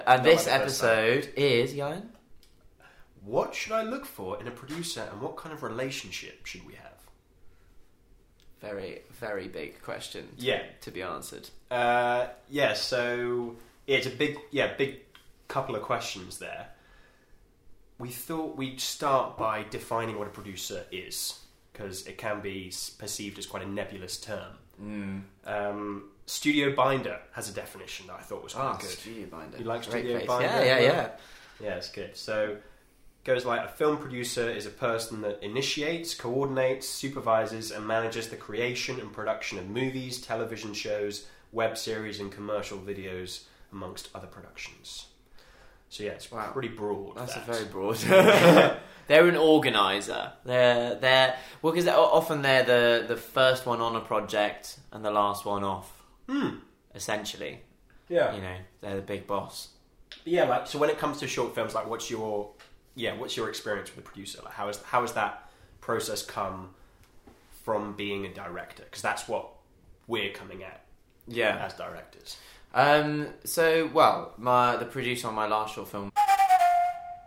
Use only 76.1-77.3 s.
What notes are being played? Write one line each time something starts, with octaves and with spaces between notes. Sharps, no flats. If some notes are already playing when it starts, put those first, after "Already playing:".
G#5
G5
G5
F#5
F5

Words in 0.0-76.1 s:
And this like the first time. episode is Jan. What should I look for in a producer and what kind of relationship should we have? Very, very big question Yeah. to be answered. Uh, yeah, so yeah, it's a big, yeah, big couple of questions there. We thought we'd start by defining what a producer is, because it can be perceived as quite a nebulous term. Mm. Um, Studio Binder has a definition that I thought was quite Ah, good. Studio Binder. You like Great Studio place. Binder? Yeah, yeah, yeah. Yeah, it's good. So goes like a film producer is a person that initiates, coordinates, supervises, and manages the creation and production of movies, television shows, web series, and commercial videos, amongst other productions. So yeah, it's Wow. pretty broad. That's that. a very broad. they're an organizer. They're they're well because often they're the the first one on a project and the last one off. Hmm. Essentially, Yeah. you know, they're the big boss. Yeah, like so when it comes to short films, like what's your yeah, what's your experience with a producer? Like how is how has that process come from being a director? Because that's what we're coming at Yeah. as directors. Um. So well, my the producer on my last short film